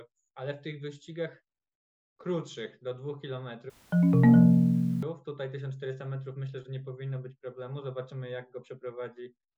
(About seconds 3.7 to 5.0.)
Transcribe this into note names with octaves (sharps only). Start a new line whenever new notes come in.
F3
C#4
C3
A#3
F3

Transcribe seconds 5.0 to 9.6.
Tutaj 1400 metrów myślę, że nie powinno być problemu. Zobaczymy, jak go przeprowadzi